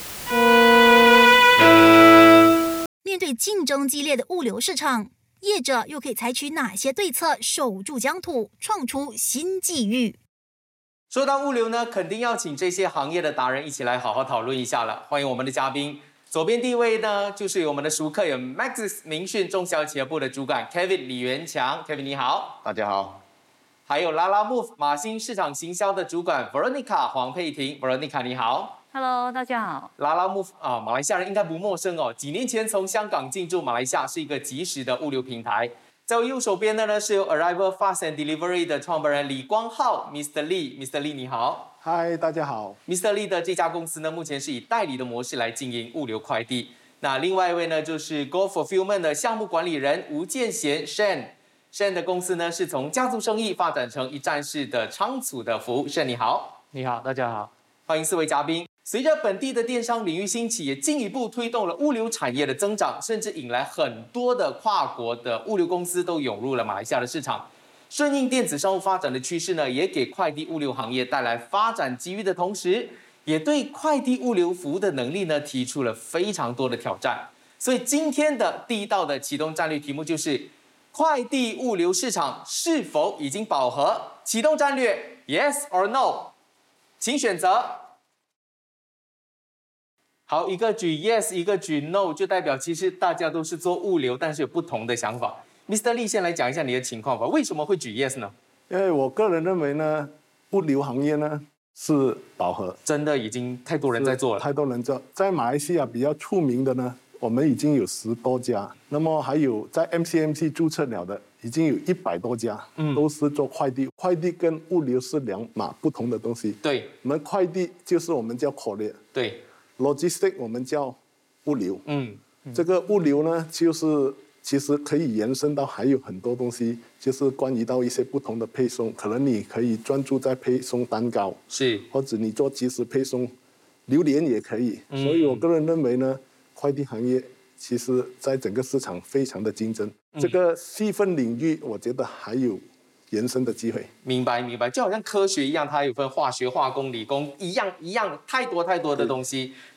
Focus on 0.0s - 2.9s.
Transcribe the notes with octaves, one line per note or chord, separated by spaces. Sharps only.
A#3 B4
A2 E4